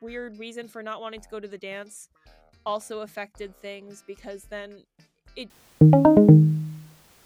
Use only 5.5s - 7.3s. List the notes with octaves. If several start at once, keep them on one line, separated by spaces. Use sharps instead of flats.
D#3
C#4
D#4
G#3
D#3